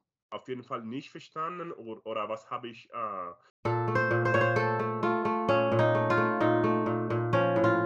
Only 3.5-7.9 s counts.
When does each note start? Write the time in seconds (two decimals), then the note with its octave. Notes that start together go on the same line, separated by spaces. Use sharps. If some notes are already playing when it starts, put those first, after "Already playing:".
3.65 A#2 A4
3.88 A3
3.95 C5
4.11 A#2
4.25 C5
4.34 A#2 C#5
4.41 C5
4.56 A3 A4
4.79 A3
5.03 A3 F4
5.25 A3
5.49 A#2 C#4
5.72 A#2
5.79 D#4
5.95 A3
6.10 F4
6.17 A3
6.40 A#2 D#4
6.64 A3
6.86 A#2
7.10 A#2
7.33 F3 C#4
7.56 A2
7.64 F4